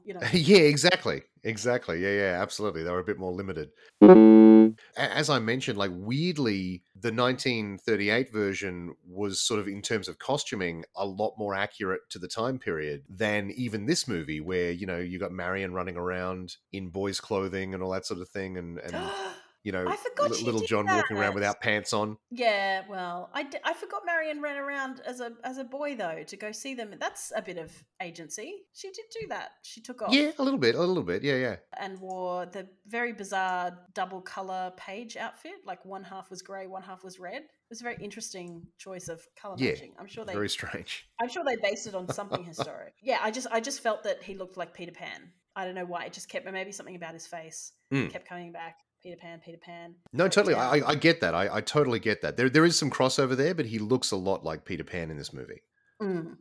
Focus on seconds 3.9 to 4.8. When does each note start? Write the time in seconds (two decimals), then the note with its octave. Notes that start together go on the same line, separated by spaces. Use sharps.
4.01 G#2
4.08 F#3
4.14 A2